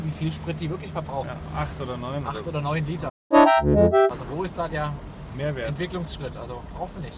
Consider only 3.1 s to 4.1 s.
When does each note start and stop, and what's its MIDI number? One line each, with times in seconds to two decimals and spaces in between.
3.33 3.43 62
3.33 3.43 64
3.33 3.43 73
3.33 3.43 75
3.46 3.58 76
3.46 3.58 79
3.46 3.58 82
3.59 3.73 38
3.74 3.86 41
3.74 3.86 56
3.93 4.05 67
3.93 4.05 76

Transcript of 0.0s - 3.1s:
wie viel Sprit die wirklich verbrauchen. ja, 8 oder 9 Acht oder neun Liter.